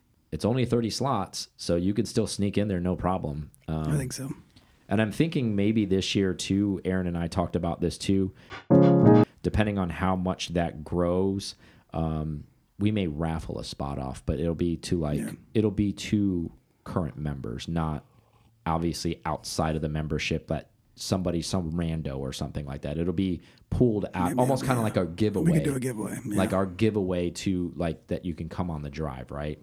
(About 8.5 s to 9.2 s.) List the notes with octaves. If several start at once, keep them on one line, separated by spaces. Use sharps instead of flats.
C#3 F3 G#3 C#4
A#2 G#3 D#4 G#4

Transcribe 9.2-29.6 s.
depending on how much that grows, um, we may raffle a spot off, but it'll be to like, it'll be to current members, not obviously outside of the membership, but somebody, some rando or something like that. It'll be pulled out, almost kind of like a giveaway. We could do a giveaway. Yeah. Like our giveaway to like that you can come on the drive, right?